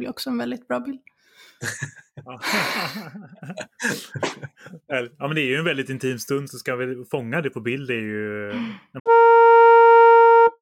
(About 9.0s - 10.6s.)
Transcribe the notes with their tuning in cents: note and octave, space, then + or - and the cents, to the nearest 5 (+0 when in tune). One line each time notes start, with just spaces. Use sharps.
A#4 -15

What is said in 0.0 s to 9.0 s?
blir också en väldigt bra bild. ja, men det är ju en väldigt intim stund så ska vi fånga det på bild. Det är ju, när